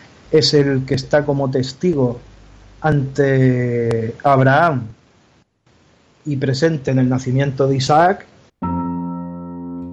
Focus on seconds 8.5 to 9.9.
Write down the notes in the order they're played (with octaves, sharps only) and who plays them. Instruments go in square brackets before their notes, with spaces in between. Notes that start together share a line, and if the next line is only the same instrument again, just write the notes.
[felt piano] F2 A#5 E6